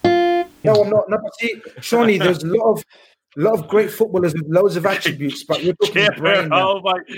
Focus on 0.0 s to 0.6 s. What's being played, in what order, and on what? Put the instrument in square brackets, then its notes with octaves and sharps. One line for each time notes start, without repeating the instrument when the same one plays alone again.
[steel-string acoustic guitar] F4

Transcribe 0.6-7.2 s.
No, I'm not. No, see, Shawnee, there's a lot of lot of great footballers with loads of attributes, but you're talking yeah, brain. Oh my!